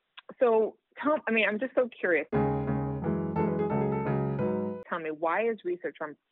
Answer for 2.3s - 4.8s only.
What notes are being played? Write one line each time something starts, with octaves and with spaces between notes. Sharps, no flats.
D#2 C#3 G#3 G#4
D#2 C#3 G#3
F#2 E3 G#3
F#2 E3 G#3 A4
B4
G#4
C#2 C#3 F#3 A4
G#4
A4
C#2 C#3 F#3
G#2 F#3 B4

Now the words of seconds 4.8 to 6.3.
Tell me, why is research on,